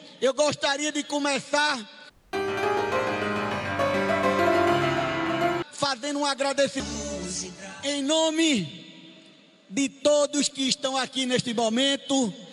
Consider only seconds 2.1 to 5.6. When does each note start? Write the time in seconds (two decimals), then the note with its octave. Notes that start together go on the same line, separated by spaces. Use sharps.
2.33 G#2 G4
2.48 A#1
2.57 G4
2.62 A#1 G#4
2.77 G#2 A#4
2.92 A#1 C5
3.07 G#2
3.22 G#3
3.36 A#1
3.51 G1
3.65 G2
3.79 G1 C#5
3.94 G3
4.08 G2 E5
4.23 G3 C5
4.39 G2 F4
4.46 E4
4.53 G2 F4
4.67 C#2 F4
4.82 C3 E4
4.97 E3 E4
5.12 E3
5.26 C#2 E4
5.41 C3 F4